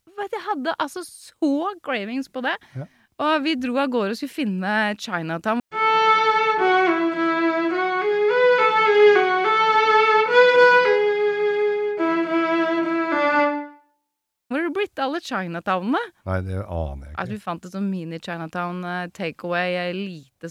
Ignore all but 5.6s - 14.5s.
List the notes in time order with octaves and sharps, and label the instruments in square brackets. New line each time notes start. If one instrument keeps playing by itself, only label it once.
[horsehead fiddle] A4
F#4
E4
E4
F#4
G#4
B4
A4
G#4
F#4
A4
B4
B4
G#4
E4
E4
E4
D4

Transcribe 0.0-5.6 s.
jeg hadde altså så cravings på det. Ja. Og vi dro av gårde og skulle finne Chinatown.